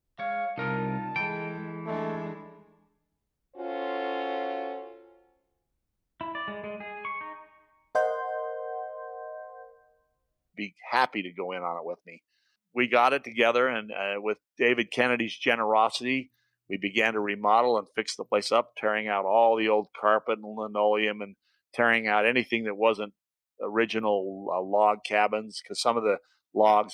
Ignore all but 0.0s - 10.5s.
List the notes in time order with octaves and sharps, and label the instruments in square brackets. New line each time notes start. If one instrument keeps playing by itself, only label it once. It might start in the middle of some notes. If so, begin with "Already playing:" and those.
[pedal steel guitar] G#3 C#5 [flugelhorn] F5
[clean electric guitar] C2 A#4 [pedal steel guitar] D#4 F4 [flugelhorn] A5
[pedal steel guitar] E3 A4 [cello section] G#3 [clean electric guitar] G5
[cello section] G#3 D4 [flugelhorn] A3
[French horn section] C#4 F4 F#4 A4 C5
[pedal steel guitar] E4
D5
G#3
G#3
G#4
C#6
D#4
[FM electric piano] A#4 C5 D#5 F#5 C6 G6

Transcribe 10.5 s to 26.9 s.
be happy to go in on it with me we got it together, and uh, with David Kennedy's generosity, we began to remodel and fix the place up, tearing out all the old carpet and linoleum, and tearing out anything that wasn't original uh, log cabins because some of the logs